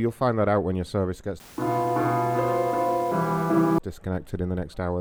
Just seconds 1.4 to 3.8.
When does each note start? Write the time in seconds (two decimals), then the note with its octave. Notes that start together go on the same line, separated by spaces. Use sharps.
1.58 B2 B3 F4
1.96 B2 B3 F4
2.35 B3 F4 C5
2.73 B3 F4 C5
3.11 E3 G3 B3 E4 B4
3.49 E3 G3 B3 E4 B4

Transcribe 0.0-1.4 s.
you'll find that out when your service gets